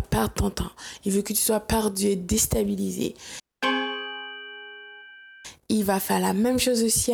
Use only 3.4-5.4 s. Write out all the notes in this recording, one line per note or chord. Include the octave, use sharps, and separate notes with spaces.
C4 G#4 C5 C6 C#6 G6 D7 F#7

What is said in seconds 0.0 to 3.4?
perdre ton temps. Il veut que tu sois perdu et déstabilisé.